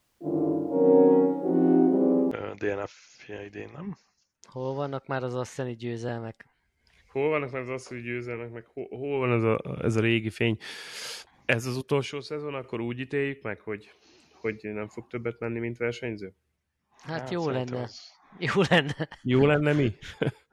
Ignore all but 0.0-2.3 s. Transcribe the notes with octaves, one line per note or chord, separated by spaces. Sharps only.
G2 D3 D#3 C#4 E4 F4
D#3 F#3 C4 C#4 A#4
F2 F3 C4 D#4 F#4 G4
E3 G3 C4 D#4 E4 G#4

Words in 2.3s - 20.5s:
DNF-je idén, nem? Hol vannak már az asszeni győzelmek? Hol vannak már az asszeni győzelmek, meg hol, hol van ez a, ez a régi fény? Ez az utolsó szezon, akkor úgy ítéljük meg, hogy, hogy nem fog többet menni, mint versenyző? Hát, hát jó lenne. Az... Jó lenne. Jó lenne mi?